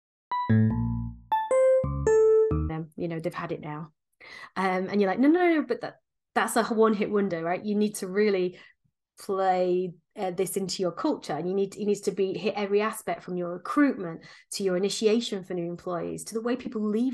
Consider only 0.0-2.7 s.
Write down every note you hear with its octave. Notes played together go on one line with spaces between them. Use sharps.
B5
A2
A#1
A5
C5
C#2
A4
D#2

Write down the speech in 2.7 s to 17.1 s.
then you know they've had it now. Um, and you're like, no, no, no, but that that's a one hit wonder, right? You need to really play uh, this into your culture and you need you needs to be hit every aspect from your recruitment to your initiation for new employees to the way people leave